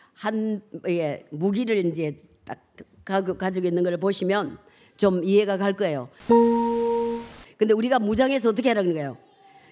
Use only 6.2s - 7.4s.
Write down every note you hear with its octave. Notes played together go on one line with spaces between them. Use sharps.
A#3 A#4 A#5